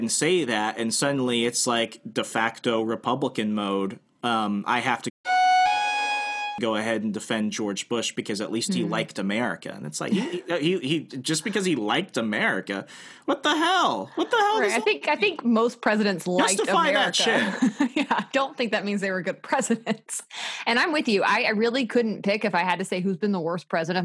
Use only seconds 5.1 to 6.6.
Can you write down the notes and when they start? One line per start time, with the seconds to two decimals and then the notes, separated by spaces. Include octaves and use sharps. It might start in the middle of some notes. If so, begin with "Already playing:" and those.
5.27 F#5
5.65 G#5